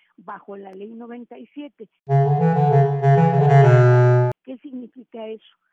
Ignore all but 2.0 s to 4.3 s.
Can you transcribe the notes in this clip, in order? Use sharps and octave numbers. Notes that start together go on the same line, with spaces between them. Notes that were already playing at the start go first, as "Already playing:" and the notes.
C#3
D3
E3
D3
C#3
C#3
E3
C#3
D3
C#3
B2